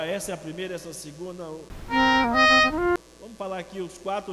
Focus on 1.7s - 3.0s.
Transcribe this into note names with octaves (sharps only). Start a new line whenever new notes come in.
C4 A#4
A#3
C4 D#5
C4
C4
D#4
F4